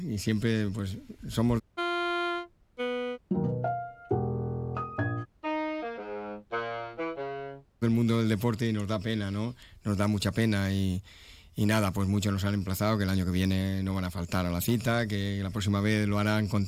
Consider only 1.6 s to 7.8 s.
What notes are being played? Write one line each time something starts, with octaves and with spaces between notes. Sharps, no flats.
F4
B3
D#2 F#3
B2
F5
E1 G4 F#5
D#6
A#1 G#6
D#4
A#3
G#2
A#2
E3
C#3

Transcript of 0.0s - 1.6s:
Y siempre, pues, somos